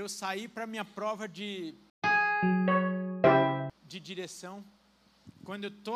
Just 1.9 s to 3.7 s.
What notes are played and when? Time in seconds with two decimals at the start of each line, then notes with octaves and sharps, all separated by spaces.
2.04 G#4
2.43 F#3
2.68 C#5
3.24 C#3 E4 G4 C5 E5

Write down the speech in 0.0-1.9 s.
eu sair para minha prova de,